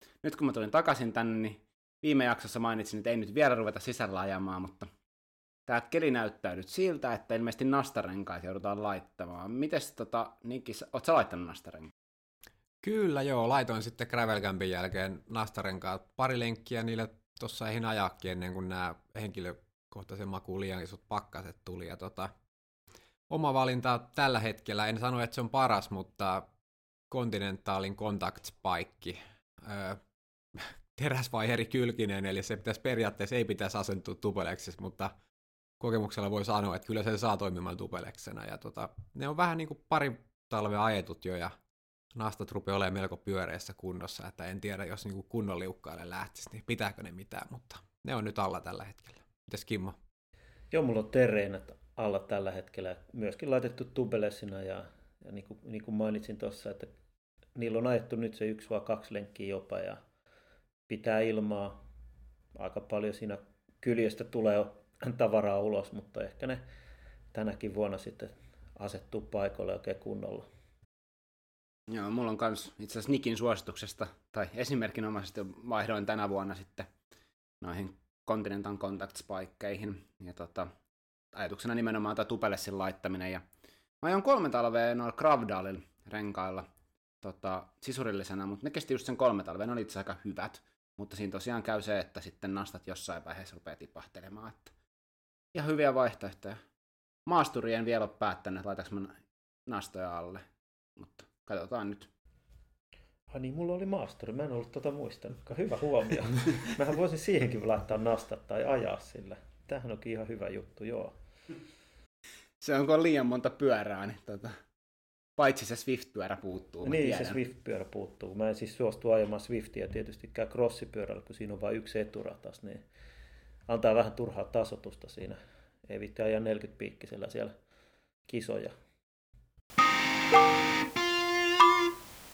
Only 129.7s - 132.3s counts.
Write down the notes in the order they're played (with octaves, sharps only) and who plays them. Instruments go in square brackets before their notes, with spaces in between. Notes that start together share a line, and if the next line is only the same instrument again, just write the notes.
[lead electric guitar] C4 D#4 [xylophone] D#6
[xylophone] A#4 G5 D6
[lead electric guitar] F4
[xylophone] B5 D6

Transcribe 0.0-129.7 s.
nyt kun mä tulin takaisin tänne, niin viime jaksossa mainitsin, että ei nyt vielä ruveta sisällä ajamaan, mutta tämä keli näyttää nyt siltä, että ilmeisesti nastarenkaat joudutaan laittamaan. Mites tota, Nikki, oot sä laittanut nastarenkaat? Kyllä joo, laitoin sitten Gravel Campin jälkeen nastarenkaat pari lenkkiä niille tuossa eihin ajakin ennen kuin nämä henkilö, kohtaisen makuun liian isot pakkaset tuli. Ja tota, oma valinta tällä hetkellä, en sano, että se on paras, mutta Continentalin Contact Spike. Öö, teräsvaiheri kylkinen, eli se pitäisi periaatteessa ei pitäisi asentua tupeleksissa, mutta kokemuksella voi sanoa, että kyllä se saa toimimaan tupeleksena. Ja tota, ne on vähän niin kuin pari talvea ajetut jo, ja nastat rupeaa olemaan melko pyöreässä kunnossa, että en tiedä, jos niin kunnon liukkaille lähtisi, niin pitääkö ne mitään, mutta ne on nyt alla tällä hetkellä. Mites Kimmo? Joo, mulla on terreenät alla tällä hetkellä, myöskin laitettu tubelessina ja, ja niin, kuin, niin kuin mainitsin tuossa, että niillä on ajettu nyt se yksi vai kaksi lenkkiä jopa ja pitää ilmaa. Aika paljon siinä kyljestä tulee tavaraa ulos, mutta ehkä ne tänäkin vuonna sitten asettuu paikoille oikein kunnolla. Joo, mulla on kans itse asiassa Nikin suosituksesta, tai esimerkinomaisesti vaihdoin tänä vuonna sitten noihin Continental Contact Spikeihin. Ja tota, ajatuksena nimenomaan tämä tupelessin laittaminen. Ja mä ajoin kolme talvea noilla Gravdalin renkailla tota, sisurillisena, mutta ne kesti just sen kolme talvea, ne oli itse aika hyvät. Mutta siinä tosiaan käy se, että sitten nastat jossain vaiheessa rupeaa tipahtelemaan. Että ihan hyviä vaihtoehtoja. Maasturi en vielä ole päättänyt, laitaks mä nastoja alle. Mutta katsotaan nyt. Ai niin, mulla oli maasturi, mä en ollut tota muistanut. Hyvä huomio. Mähän voisin siihenkin laittaa nastat tai ajaa sillä. Tämähän onkin ihan hyvä juttu, joo. Se on, kun on liian monta pyörää, niin tota, Paitsi se Swift-pyörä puuttuu. Niin, tiedän. se Swift-pyörä puuttuu. Mä en siis suostu ajamaan Swiftia tietystikään crossipyörällä, kun siinä on vain yksi eturatas, niin antaa vähän turhaa tasotusta siinä. Ei vitti ajaa 40 piikkisellä siellä kisoja.